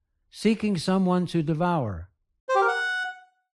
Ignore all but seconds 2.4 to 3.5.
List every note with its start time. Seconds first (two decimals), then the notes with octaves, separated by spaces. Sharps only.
2.49 C5
2.55 G4
2.61 A#4
2.68 F#5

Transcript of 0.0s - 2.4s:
seeking someone to devour.